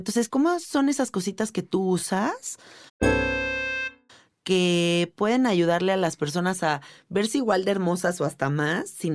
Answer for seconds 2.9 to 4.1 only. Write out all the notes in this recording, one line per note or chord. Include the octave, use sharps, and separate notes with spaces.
B1 G2 B3 C#4 A4 C5 G#6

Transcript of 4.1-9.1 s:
que pueden ayudarle a las personas a verse igual de hermosas o hasta más sin